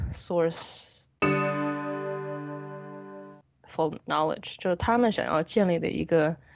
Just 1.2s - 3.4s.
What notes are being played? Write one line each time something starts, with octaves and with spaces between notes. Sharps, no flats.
D3 G3 D4 D#6 C#7 E7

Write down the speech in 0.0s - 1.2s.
source